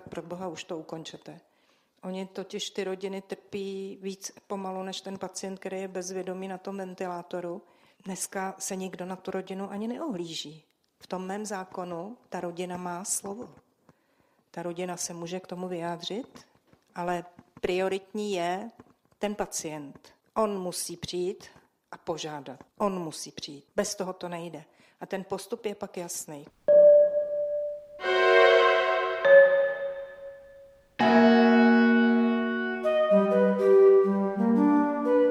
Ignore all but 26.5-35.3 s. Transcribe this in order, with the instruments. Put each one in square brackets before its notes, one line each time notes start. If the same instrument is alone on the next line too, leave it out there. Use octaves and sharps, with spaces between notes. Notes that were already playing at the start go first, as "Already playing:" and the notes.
[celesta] D5
[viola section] F#4 A#4 C5 C#5 E5
[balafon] C#5
[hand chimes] A#3 [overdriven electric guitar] F#4 [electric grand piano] A#4 E5 G#5
[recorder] D#5
G3
B4
G4
G3
A#3
D4
B4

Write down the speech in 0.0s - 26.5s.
pro boha, už to ukončete. Oni totiž ty rodiny trpí víc pomalu než ten pacient, který je bezvědomý na tom ventilátoru. Dneska se nikdo na tu rodinu ani neohlíží. V tom mém zákonu ta rodina má slovo. Ta rodina se může k tomu vyjádřit, ale prioritní je ten pacient. On musí přijít a požádat. On musí přijít. Bez toho to nejde. A ten postup je pak jasný.